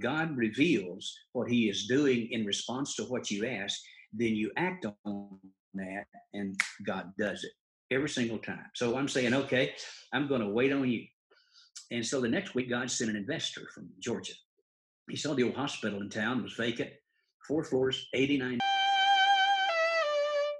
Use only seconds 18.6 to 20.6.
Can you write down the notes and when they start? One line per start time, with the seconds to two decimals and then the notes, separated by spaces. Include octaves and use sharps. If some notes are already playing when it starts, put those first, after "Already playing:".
Already playing: G5
19.69 E5
20.03 D5